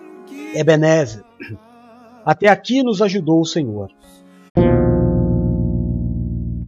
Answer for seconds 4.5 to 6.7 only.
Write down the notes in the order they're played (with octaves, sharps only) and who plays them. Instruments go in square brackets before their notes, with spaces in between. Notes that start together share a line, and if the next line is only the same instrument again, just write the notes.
[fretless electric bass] A#1 D#2 B2 F3